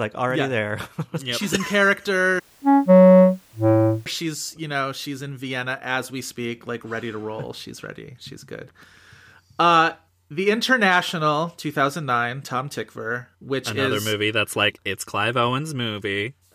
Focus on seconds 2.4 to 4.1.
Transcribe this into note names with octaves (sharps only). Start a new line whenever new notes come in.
C#4
F#3
A2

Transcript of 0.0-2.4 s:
like already Yeah. there. Yep. She's in character.